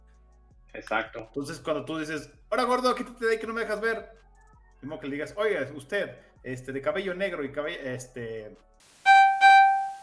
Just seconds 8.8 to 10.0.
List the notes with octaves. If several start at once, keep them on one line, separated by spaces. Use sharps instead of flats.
G5
G5